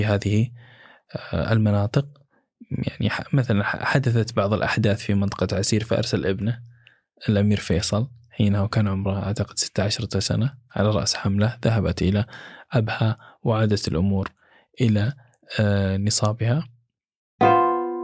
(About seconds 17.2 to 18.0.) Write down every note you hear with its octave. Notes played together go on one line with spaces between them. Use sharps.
B3 F4 C5